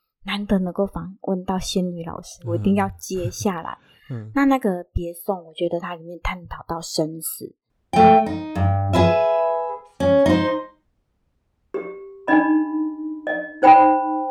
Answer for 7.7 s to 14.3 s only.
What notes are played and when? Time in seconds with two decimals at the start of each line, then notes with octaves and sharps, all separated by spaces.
7.93 A3 G5
8.26 D#4
8.55 G2
8.93 G#4 B4 E5
10.00 C#4
10.26 D#4 C5
11.74 G4
12.27 D4 D#4 D#5 B5
13.27 D#5
13.62 D#4 C5 G5 B5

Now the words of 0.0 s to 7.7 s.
难得能够访问到仙女老师，我一定要接下来。嗯、那那个别送，我觉得它里面探讨到生死、